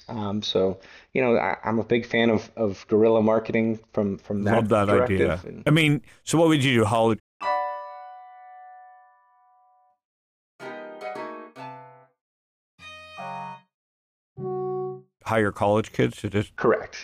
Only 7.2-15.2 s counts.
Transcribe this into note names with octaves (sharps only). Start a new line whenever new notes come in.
D5 F#5 B5 D6 E7
F3 G#3 B3 D#4 G4 A#4
G3 G#4 B4 D#5 F#5
A3 A#3 D#4 F#4 G#4 A#4
C3 B4 F5 A5
F2 D#5
C#3 F#3 F5 G5 D6
C#3 G3 F#4